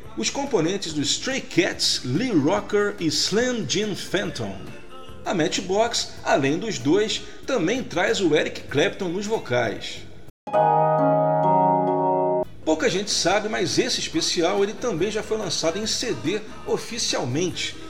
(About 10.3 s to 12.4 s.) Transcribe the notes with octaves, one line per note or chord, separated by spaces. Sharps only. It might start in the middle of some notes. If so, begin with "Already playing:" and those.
G#5
D#3 D#5 F#5
C#4
F#3
F#3